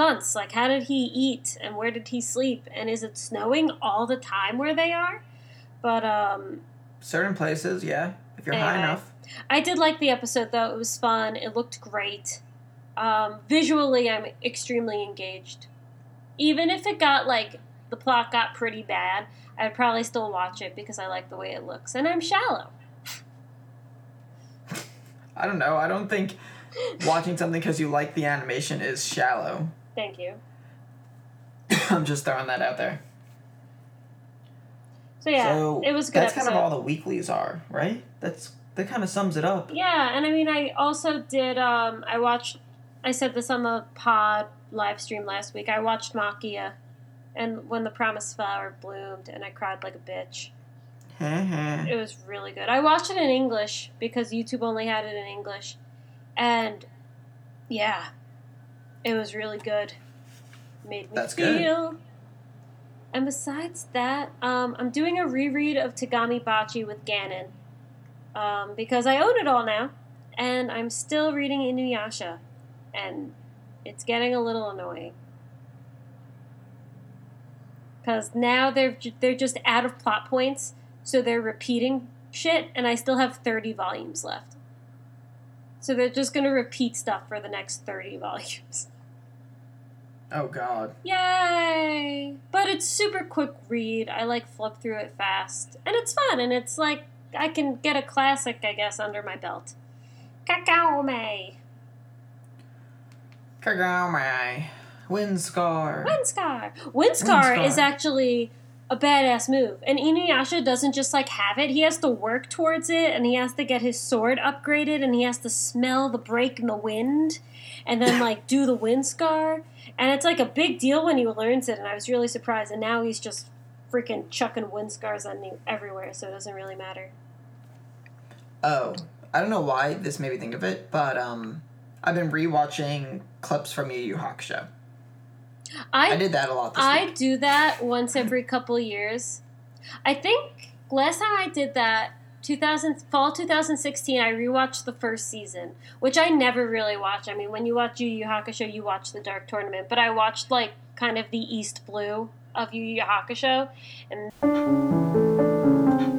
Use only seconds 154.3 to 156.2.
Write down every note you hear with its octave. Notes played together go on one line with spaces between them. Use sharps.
D4
C#3
E3
A3
D4
C#3
C4